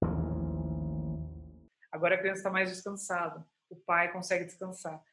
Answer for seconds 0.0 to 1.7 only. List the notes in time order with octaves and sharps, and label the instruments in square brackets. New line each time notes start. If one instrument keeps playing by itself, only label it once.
[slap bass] A1 D#2 E3 F3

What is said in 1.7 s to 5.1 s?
Agora a criança está mais descansada, o pai consegue descansar.